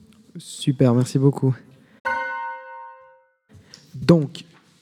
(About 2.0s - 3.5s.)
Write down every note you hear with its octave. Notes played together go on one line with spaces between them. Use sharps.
C5 A#5 C6 F#6 C7